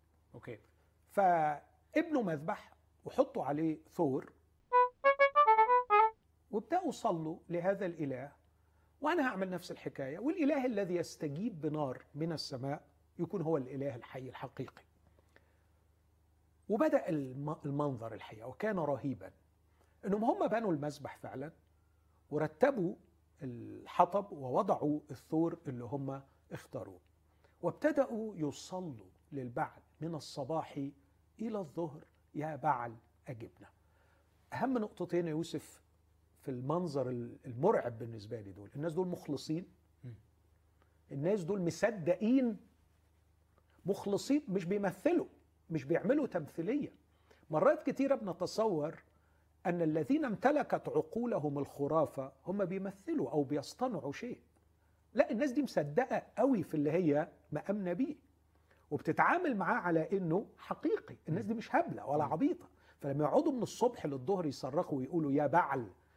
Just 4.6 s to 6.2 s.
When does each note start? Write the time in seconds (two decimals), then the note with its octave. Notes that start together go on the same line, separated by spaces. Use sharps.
4.73 B4
5.05 C#5
5.20 C#5
5.36 D5
5.47 A4
5.57 A4
5.68 B4
5.91 G#4
6.00 A4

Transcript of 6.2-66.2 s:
وابدأوا صلوا لهذا الإله. وأنا هعمل نفس الحكاية. والإله الذي يستجيب بنار من السماء يكون هو الإله الحي الحقيقي. وبدأ المنظر الحقيقة. وكان رهيبا. إنهم هم بنوا المذبح فعلا. ورتبوا الحطب ووضعوا الثور اللي هم اختاروه. وابتدأوا يصلوا للبعل من الصباح إلى الظهر. يا بعل أجبنا. أهم نقطتين يا يوسف في المنظر المرعب بالنسبة لي دول. الناس دول مخلصين. الناس دول مصدقين. مخلصين مش بيمثلوا مش بيعملوا تمثيلية. مرات كتيرة بنتصور أن الذين امتلكت عقولهم الخرافة هم بيمثلوا أو بيصطنعوا شيء. لا الناس دي مصدقة قوي في اللي هي مأمنة بيه. وبتتعامل معاه على إنه حقيقي. الناس دي مش هبلة ولا عبيطة. فلما يقعدوا من الصبح للظهر يصرخوا ويقولوا يا بعل